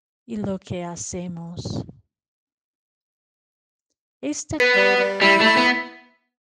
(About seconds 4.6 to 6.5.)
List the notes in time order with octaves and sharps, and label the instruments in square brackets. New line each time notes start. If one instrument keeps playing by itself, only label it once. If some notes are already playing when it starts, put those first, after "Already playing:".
Already playing: [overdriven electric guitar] B3
[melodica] G3
G3
[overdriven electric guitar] G3 [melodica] E4
[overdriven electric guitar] A3 [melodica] E4
[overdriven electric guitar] B3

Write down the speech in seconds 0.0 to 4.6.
y lo que hacemos. Esta